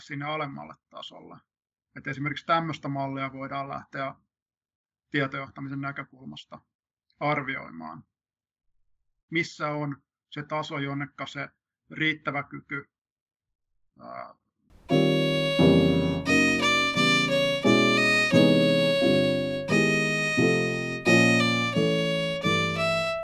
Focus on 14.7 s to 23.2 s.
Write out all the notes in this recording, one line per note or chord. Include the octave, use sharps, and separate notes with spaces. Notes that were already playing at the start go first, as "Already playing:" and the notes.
D#3 G3 C4 F4 C#5
F2 C#3 E3 G3 A#3
F#2 C#3 F#3 A#3 D#4 D#5
D5
C#3 E3 G3 B3 D5
C#5
B2 G#3 C#4 E4 D5
D#5
C3 E3 G#3 B3 D#4 C#5
G2 D3 G3 C4 F4
D#3 G#3 B3 E4 G4 D#5
C3 F3 A3 C4
A#2 F3 A#3 C#4 D#5
D5
E3 A3 C#4 C#5
G2 E3 A3 D5
E5